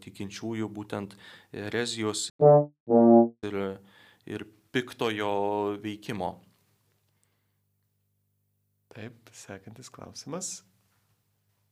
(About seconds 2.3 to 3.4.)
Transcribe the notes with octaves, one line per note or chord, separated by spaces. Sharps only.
D3
A#2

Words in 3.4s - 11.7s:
ir, ir piktojo veikimo. Taip, sekantis klausimas.